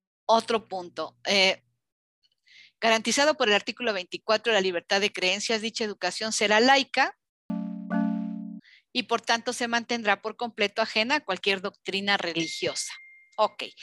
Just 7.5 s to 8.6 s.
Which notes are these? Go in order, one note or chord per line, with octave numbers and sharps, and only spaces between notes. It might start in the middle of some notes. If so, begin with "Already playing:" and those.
Already playing: F#3 A3 C#4
F#3 A3 C#4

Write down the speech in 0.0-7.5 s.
Otro punto. eh, garantizado por el artículo 24 de la libertad de creencias, dicha educación será laica